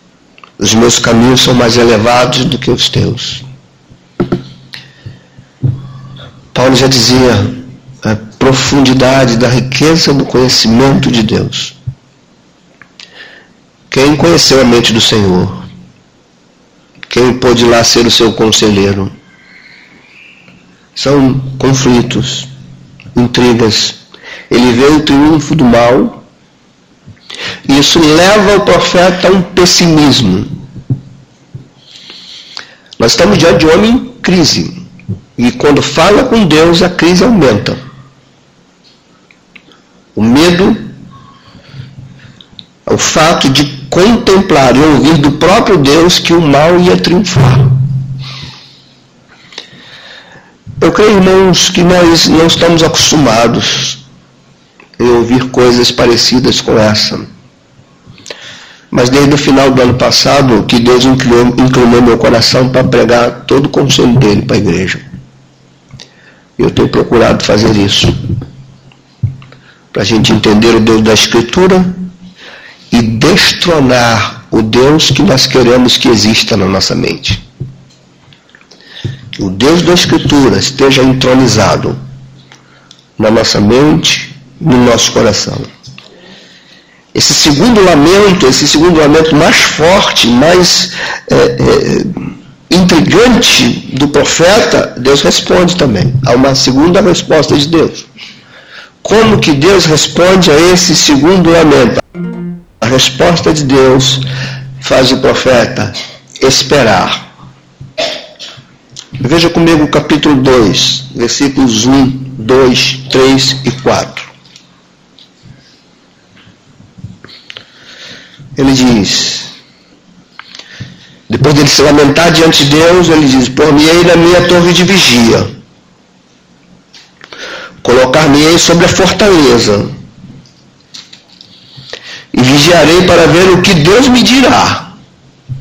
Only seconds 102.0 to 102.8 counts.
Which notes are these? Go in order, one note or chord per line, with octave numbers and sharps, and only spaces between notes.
F3
A#3
F3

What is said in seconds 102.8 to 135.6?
A resposta de Deus faz o profeta esperar. Veja comigo o capítulo 2, versículos 1, 2, 3 e 4. Ele diz, depois dele se lamentar diante de Deus, ele diz, por-me-ei na minha torre de vigia Colocar-me-ei sobre a fortaleza e vigiarei para ver o que Deus me dirá.